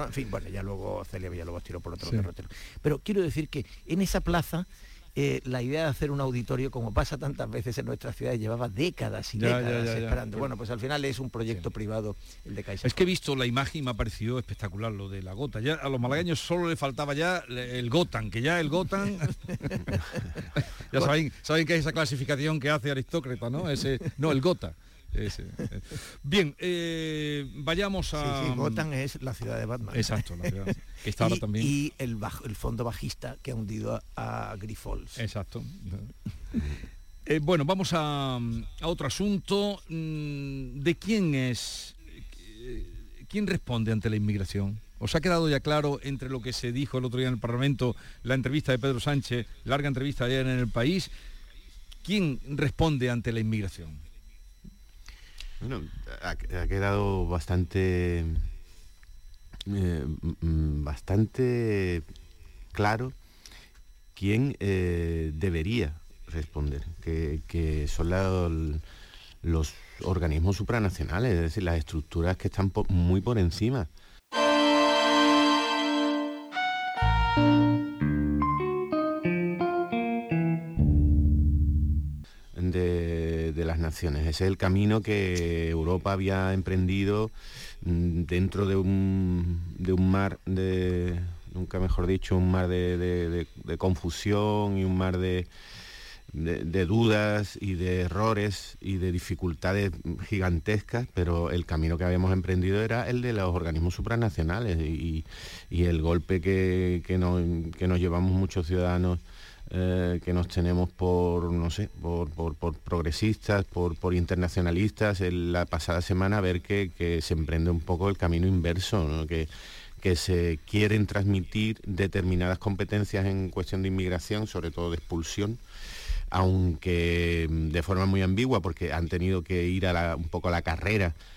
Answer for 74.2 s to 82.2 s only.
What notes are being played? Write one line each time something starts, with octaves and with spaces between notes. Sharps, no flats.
A#3 D4 E5 C6 G6
F#5
A1 A#4 F#5
A#2 D4
D2
C6
F#4
D#4
F3
F4
A#3
E3
F1 D2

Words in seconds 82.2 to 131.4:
de, las naciones. Ese es el camino que Europa había emprendido mm, dentro de un mar de nunca mejor dicho, un mar de, confusión y un mar de, dudas y de errores y de dificultades gigantescas, pero el camino que habíamos emprendido era el de los organismos supranacionales y, el golpe que, que, nos llevamos muchos ciudadanos eh, que nos tenemos por, no sé, por, progresistas, por, internacionalistas, en la pasada semana ver que, se emprende un poco el camino inverso, que que se quieren transmitir determinadas competencias en cuestión de inmigración, sobre todo de expulsión, aunque mm, de forma muy ambigua, porque han tenido que ir a un poco a la carrera